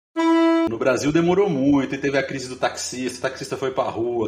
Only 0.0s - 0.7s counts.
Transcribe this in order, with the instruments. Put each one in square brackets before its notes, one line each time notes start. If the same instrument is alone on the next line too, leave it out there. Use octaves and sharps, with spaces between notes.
[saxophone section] E4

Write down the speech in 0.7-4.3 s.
No Brasil demorou muito, e teve a crise do taxista, o taxista foi pra rua,